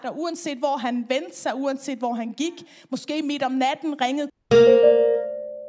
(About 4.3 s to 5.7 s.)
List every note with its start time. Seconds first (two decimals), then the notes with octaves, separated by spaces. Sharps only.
4.51 A#3
4.67 C5
4.83 D5